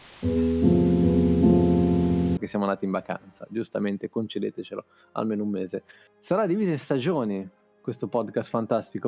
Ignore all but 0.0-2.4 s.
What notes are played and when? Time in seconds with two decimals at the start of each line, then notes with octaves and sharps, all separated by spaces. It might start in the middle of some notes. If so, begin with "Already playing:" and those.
0.23 E2
0.62 C3 F3 A3
1.02 E2
1.40 C3 F3 A3